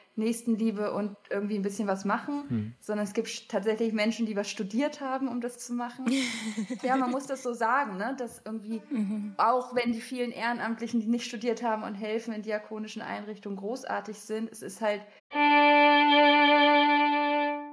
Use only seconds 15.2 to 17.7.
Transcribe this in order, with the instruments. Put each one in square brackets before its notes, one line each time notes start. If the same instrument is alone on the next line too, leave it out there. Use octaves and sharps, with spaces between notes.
[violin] D4 D5